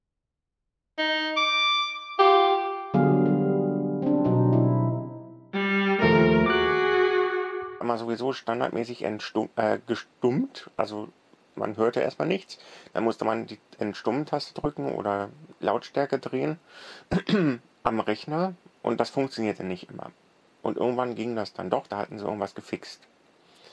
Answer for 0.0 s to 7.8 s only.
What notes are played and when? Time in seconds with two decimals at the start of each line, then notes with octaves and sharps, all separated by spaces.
0.99 D#4
1.37 D6
2.19 F4 G4
2.94 D3 F#3 G3 B3 G#4 F5
3.26 G3
4.02 C4 D4
4.25 B2 F#3 D#4
4.53 E4
5.54 G3
6.02 D#2 F3 A3 A#4
6.46 F#4 G#4 D6 F#6